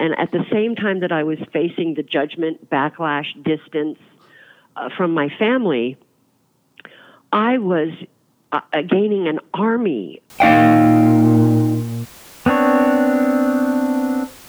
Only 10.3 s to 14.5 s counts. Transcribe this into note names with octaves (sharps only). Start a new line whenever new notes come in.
A#2 D#4 F5 G5
B3 C4 D4 C#5